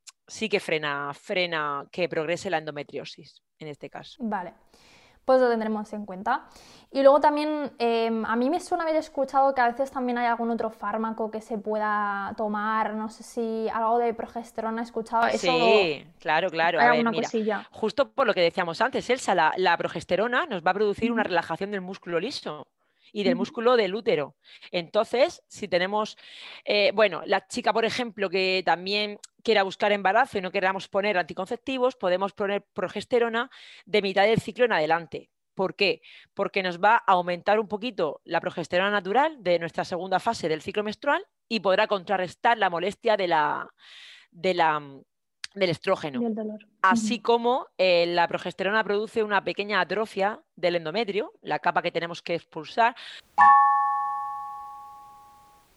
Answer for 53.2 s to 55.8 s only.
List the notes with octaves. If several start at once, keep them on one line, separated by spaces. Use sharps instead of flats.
G#5 B5 C#6 A6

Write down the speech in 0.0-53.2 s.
sí que frena, frena que progrese la endometriosis en este caso. Vale pues lo tendremos en cuenta. Y luego también, em, a mí me suena haber escuchado que a veces también hay algún otro fármaco que se pueda tomar, no sé si algo de progesterona he escuchado. Ah, sí, claro, claro. A ver, mira, justo por lo que decíamos antes, Elsa, la, la progesterona nos va a producir una relajación del músculo liso y del músculo del útero. Entonces, si tenemos, eh, bueno, la chica, por ejemplo, que también quiera buscar embarazo y no queramos poner anticonceptivos, podemos poner progesterona de mitad del ciclo en adelante. ¿Por qué? Porque nos va a aumentar un poquito la progesterona natural de nuestra segunda fase del ciclo menstrual y podrá contrarrestar la molestia de la, de la, del estrógeno. Así como eh, la progesterona produce una pequeña atrofia del endometrio, la capa que tenemos que expulsar,